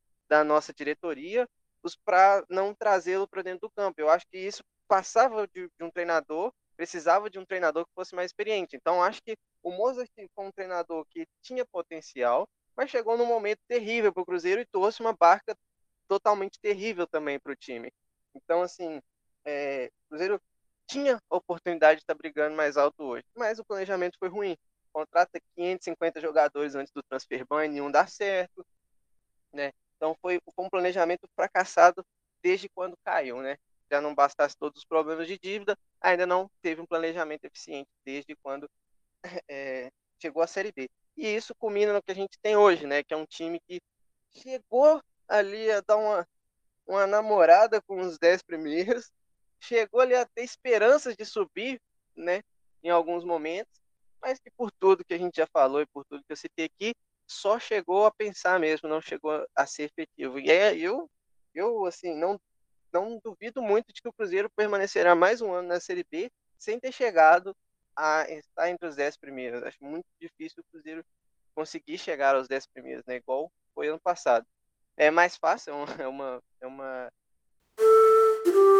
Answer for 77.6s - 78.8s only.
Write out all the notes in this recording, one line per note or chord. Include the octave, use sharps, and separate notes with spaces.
A4
F4
G4